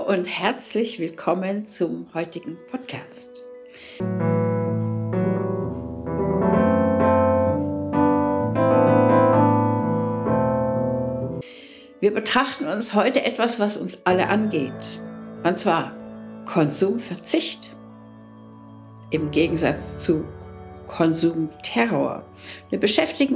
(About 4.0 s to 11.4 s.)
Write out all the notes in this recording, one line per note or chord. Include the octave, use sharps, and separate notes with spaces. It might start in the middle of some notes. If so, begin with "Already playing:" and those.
Already playing: A2 E3 F#3
A2 E3
A2 E3
A2 E3 F#3
G3
F#3
E2 C3 E3
E2 C3 E3
E3 G3
F#3
F#3 A3
F#2 E3 A3 C4
F#2 E3 A3 C4
G2 D3
G2 D3 B3 D4
A2 E3
C4 E4
B3 D4
A2 E3 B3 D4
C4 E4
A2 E3 B3 D4
A2 E3
E2 B2 A3 C4
E2 B2
C3 E3